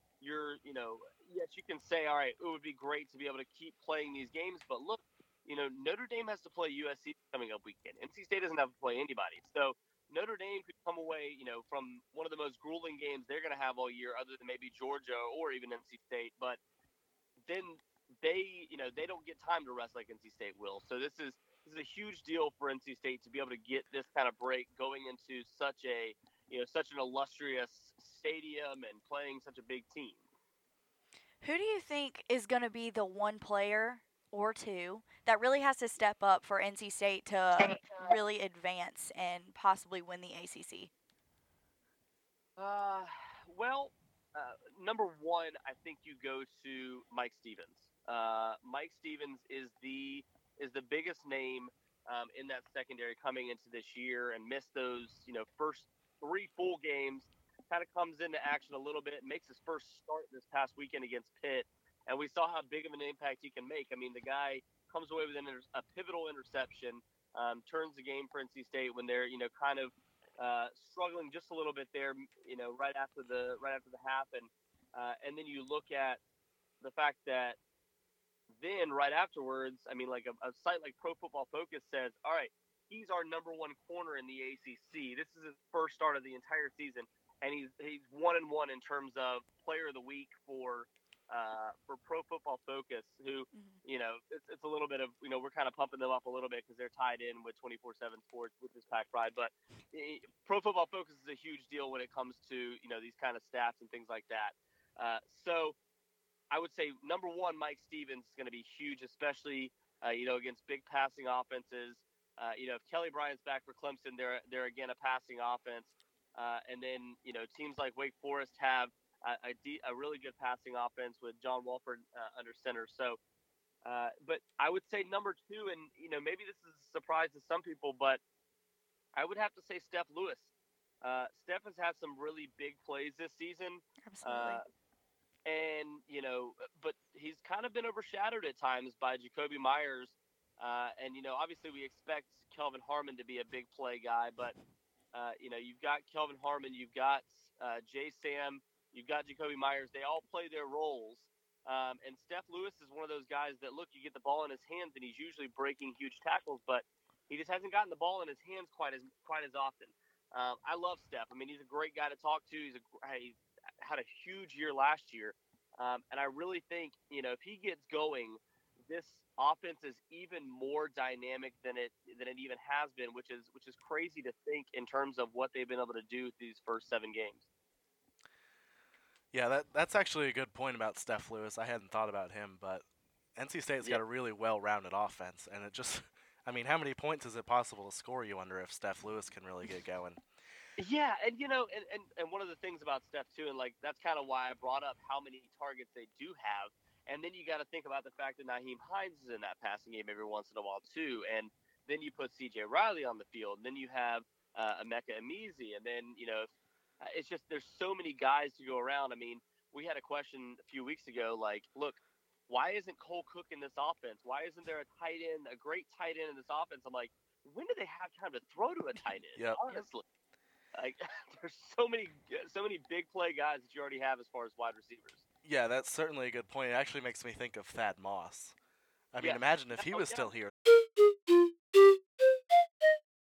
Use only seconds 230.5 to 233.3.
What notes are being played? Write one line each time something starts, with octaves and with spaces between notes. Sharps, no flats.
A#4
G#4
F4
G4
C5
F5
D#5